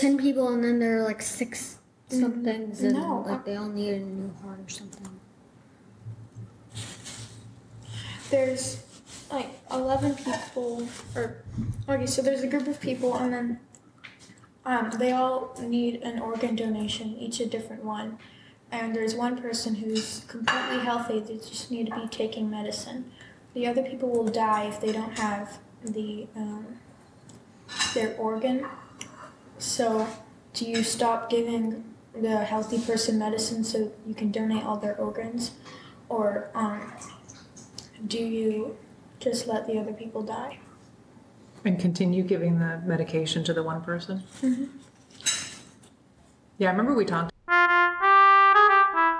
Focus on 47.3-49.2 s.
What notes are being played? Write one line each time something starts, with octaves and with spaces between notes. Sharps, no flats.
F4
F4
G4
G#4
G4
E4